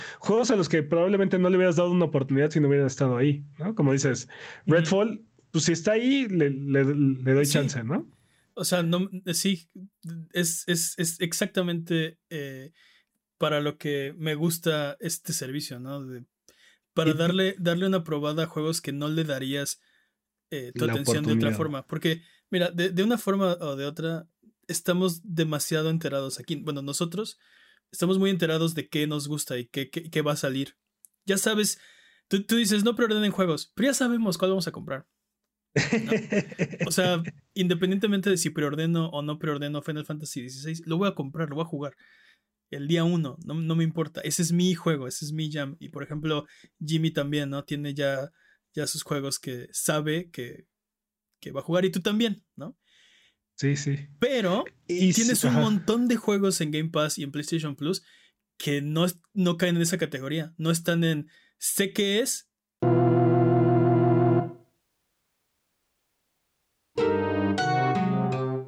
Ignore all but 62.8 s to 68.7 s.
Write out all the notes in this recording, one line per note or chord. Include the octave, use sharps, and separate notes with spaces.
B2 E3 F4
G2 D#4 G4 A4 A#4
C3 D#3 F#4 F#5
C3 F#3 G#3 F#4
G4